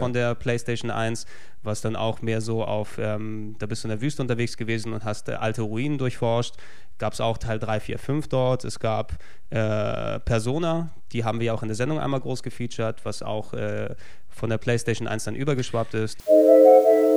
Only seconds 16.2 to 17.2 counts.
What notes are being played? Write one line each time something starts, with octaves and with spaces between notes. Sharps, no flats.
D#4 A4 C5 D#5
E5
F#5
D#4 A4 C5 E5